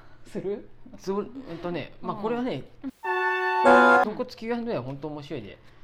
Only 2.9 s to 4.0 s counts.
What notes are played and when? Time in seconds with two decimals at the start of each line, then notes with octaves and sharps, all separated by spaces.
3.05 F#4 A5
3.65 B3 F4 C#5 F5 G#5